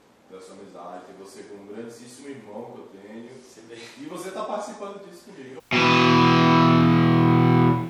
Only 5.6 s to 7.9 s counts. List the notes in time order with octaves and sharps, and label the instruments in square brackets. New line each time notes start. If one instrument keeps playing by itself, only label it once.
[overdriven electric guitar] B2 E3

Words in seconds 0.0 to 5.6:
ter a sua amizade, ter você como um grandíssimo irmão que eu tenho. Se bem, E você tá participando disso comigo.